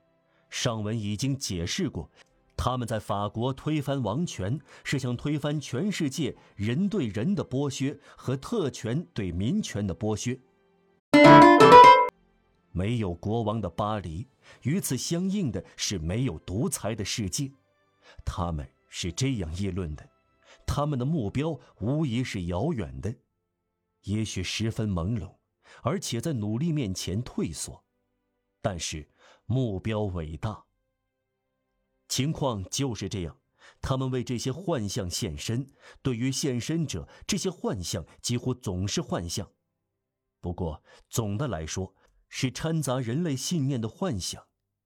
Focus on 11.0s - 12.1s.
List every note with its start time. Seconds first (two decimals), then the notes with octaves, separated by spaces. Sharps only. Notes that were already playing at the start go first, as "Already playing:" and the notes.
11.14 D4
11.24 D3 F3 A3 E4
11.42 F4
11.60 C3 E3 G3 A4
11.72 B4
11.84 C5